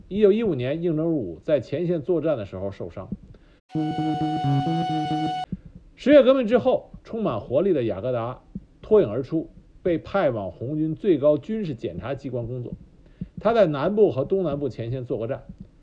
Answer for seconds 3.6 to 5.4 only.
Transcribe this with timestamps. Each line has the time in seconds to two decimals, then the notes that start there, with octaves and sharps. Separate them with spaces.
3.75 D#3 F#5
3.98 D#3
4.21 D#3
4.44 C#3
4.66 E3
4.89 D#3
5.10 D#3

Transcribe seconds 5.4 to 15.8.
十月革命之后，充满活力的雅各达脱颖而出，被派往红军最高军事检察机关工作。他在南部和东南部前线做过战。